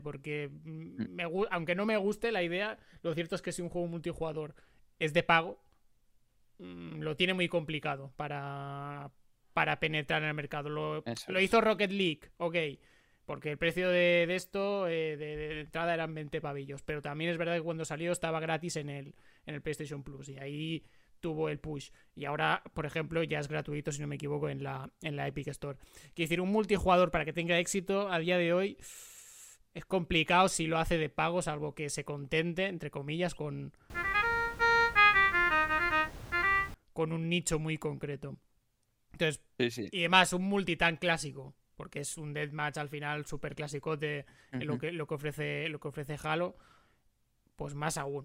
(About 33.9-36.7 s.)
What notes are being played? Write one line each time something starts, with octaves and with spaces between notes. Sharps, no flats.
F4
G4
G#4
A#4
A#4
G#4
G4
F4
D#4
D#4
F4
D#4
F4
G4